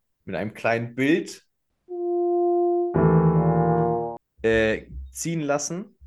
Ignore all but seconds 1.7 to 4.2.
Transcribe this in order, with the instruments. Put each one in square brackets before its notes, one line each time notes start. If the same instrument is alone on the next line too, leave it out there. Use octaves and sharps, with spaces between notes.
[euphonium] F4
[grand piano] D#2 E3 A3
[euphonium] A#2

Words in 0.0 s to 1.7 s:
mit einem kleinen Bild